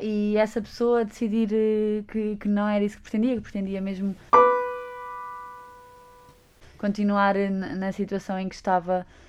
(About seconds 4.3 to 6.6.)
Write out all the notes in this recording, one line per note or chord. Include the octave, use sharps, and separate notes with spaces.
B4 D6